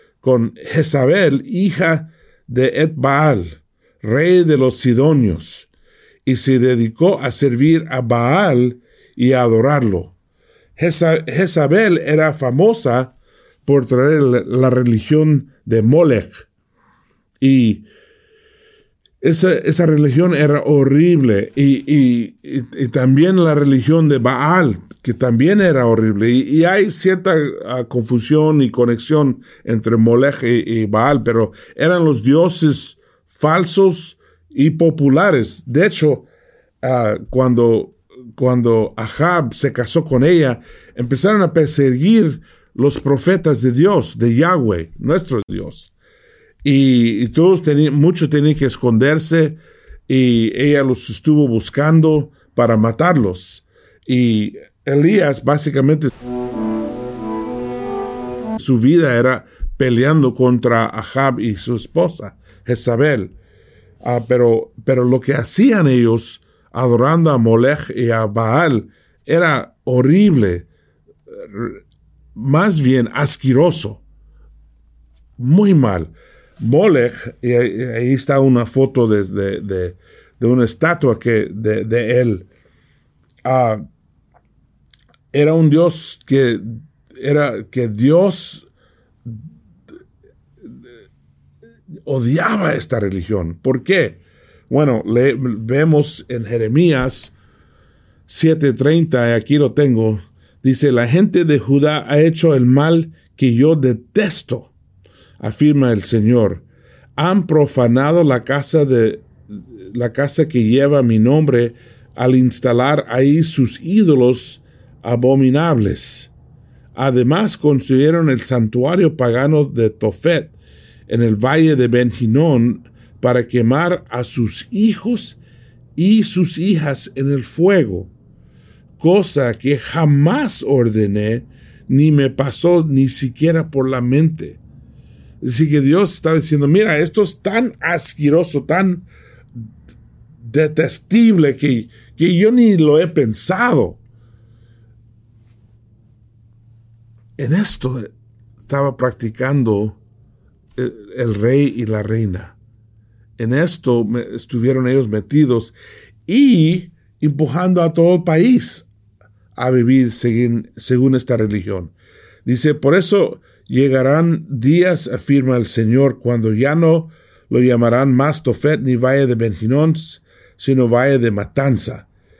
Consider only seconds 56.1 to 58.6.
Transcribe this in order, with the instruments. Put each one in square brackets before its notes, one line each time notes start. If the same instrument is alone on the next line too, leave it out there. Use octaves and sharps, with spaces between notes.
[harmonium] B2 [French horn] B3
[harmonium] A3 E4 [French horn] D4
[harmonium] B2 [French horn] B3
[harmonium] A3 E4
[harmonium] B2 [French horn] B3
[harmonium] A3 G4
B2
A3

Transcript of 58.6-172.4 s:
su vida era peleando contra Ahab y su esposa, Jezabel. Ah, pero, pero lo que hacían ellos adorando a Molech y a Baal era horrible, más bien asqueroso, muy mal. Molech, y ahí está una foto de, de, una estatua que, de, él. Ah, era un dios que era que Dios odiaba esta religión. ¿Por qué? Bueno, vemos en Jeremías 7:30, aquí lo tengo, dice, la gente de Judá ha hecho el mal que yo detesto, afirma el Señor. Han profanado la casa de la casa que lleva mi nombre al instalar ahí sus ídolos abominables. Además construyeron el santuario pagano de Tofet en el valle de Benjinón para quemar a sus hijos y sus hijas en el fuego, cosa que jamás ordené ni me pasó ni siquiera por la mente. Así que Dios está diciendo, mira, esto es tan asqueroso, tan detestible que, que yo ni lo he pensado. En esto estaba practicando el, rey y la reina. En esto estuvieron ellos metidos y empujando a todo el país a vivir según, según esta religión. Dice, por eso llegarán días, afirma el Señor, cuando ya no lo llamarán más Tofet ni Valle de Benjinón, sino Valle de Matanza.